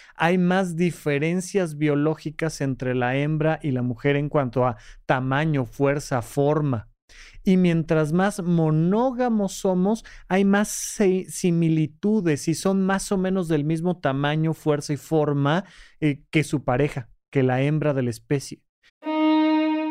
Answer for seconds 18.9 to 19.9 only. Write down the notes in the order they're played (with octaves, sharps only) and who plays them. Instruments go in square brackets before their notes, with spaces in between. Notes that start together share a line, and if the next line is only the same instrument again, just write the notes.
[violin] D#4